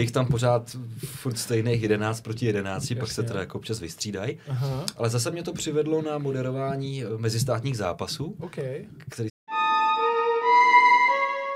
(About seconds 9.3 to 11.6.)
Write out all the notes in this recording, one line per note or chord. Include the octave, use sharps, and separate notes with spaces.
A5 D#6
A#4
B5 C7
C#5